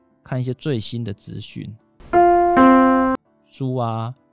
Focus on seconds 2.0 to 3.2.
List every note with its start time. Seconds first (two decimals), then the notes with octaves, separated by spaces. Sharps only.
2.13 F4
2.57 C4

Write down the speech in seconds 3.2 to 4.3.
书啊，